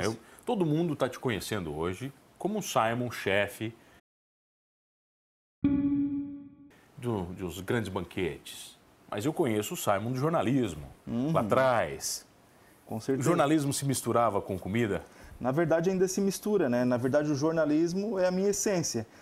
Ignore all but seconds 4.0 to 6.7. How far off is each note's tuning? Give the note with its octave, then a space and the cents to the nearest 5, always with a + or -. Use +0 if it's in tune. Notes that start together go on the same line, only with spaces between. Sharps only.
C#4 +40